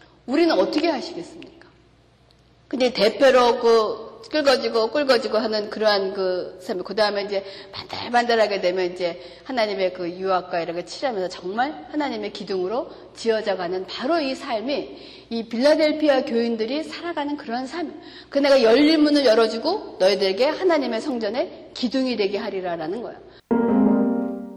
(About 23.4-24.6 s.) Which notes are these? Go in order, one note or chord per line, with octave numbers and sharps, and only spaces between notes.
G3 A#3
G#3 C4
G3 A#3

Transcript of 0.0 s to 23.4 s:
우리는 어떻게 하시겠습니까? 근데 대표로 그 끌거지고 끌거지고 하는 그러한 그 삶, 그 다음에 이제 반달반달하게 되면 이제 하나님의 그 유학과 이런 걸 칠하면서 정말 하나님의 기둥으로 지어져가는 바로 이 삶이 이 빌라델피아 교인들이 살아가는 그러한 삶. 그 내가 열린 문을 열어주고 너희들에게 하나님의 성전에 기둥이 되게 하리라라는 거예요.